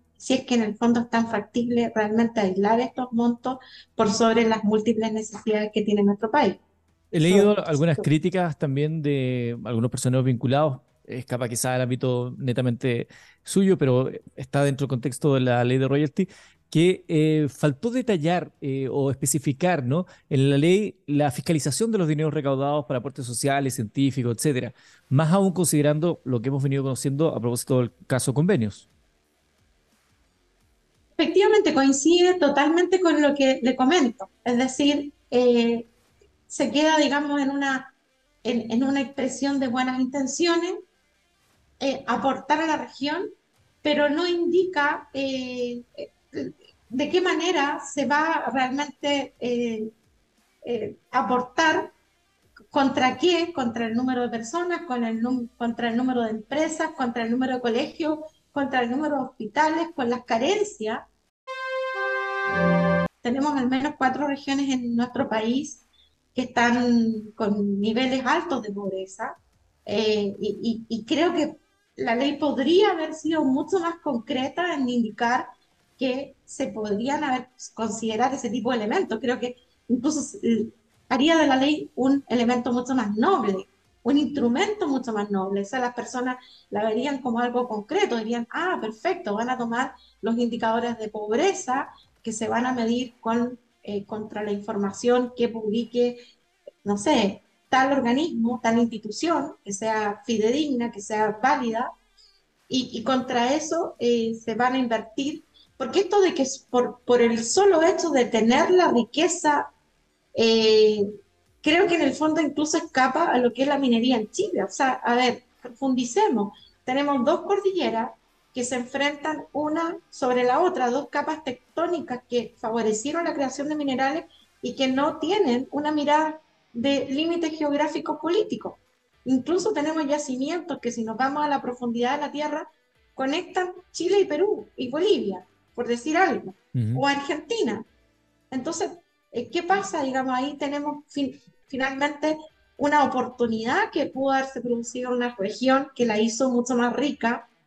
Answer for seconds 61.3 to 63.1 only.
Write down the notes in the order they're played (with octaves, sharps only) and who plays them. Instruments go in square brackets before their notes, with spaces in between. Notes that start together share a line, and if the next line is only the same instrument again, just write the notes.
[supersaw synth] C5
[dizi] G4
[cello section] F2 D5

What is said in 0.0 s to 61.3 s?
si es que en el fondo es tan factible realmente aislar estos montos por sobre las múltiples necesidades que tiene nuestro país. He leído algunas críticas también de algunos personeros vinculados escapa quizá del ámbito netamente suyo, pero está dentro del contexto de la ley de royalty, que eh, faltó detallar eh, o especificar ¿no? en la ley la fiscalización de los dineros recaudados para aportes sociales, científicos, etcétera, más aún considerando lo que hemos venido conociendo a propósito del caso convenios. Efectivamente, coincide totalmente con lo que le comento, es decir, eh, se queda, digamos, en una, en una expresión de buenas intenciones, eh, aportar a la región, pero no indica eh, de qué manera se va realmente aportar contra qué, contra el número de personas, con el contra el número de empresas, contra el número de colegios, contra el número de hospitales, con las carencias.